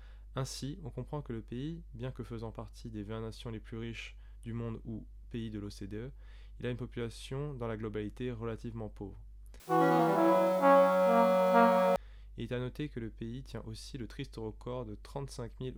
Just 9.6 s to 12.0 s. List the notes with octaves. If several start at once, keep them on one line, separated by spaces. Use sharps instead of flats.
E3 F#4
C#4
B3
A#3
G3
F#3 E4
F#3 C#4
A#3
A#3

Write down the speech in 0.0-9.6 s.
Ainsi, on comprend que le pays, bien que faisant partie des 20 nations les plus riches du monde ou pays de l'OCDE, il a une population dans la globalité relativement pauvre.